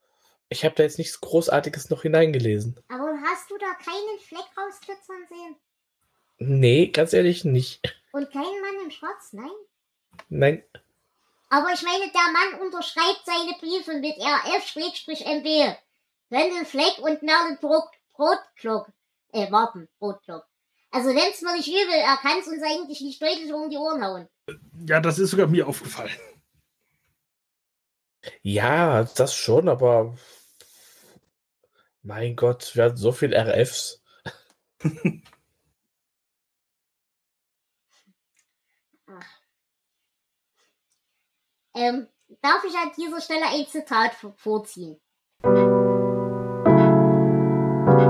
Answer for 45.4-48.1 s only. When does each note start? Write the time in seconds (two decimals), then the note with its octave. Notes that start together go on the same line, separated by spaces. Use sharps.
45.44 B2 G3 B3
46.66 C#3 F#3 A3 E4
47.87 C#3 G3 B3 F#4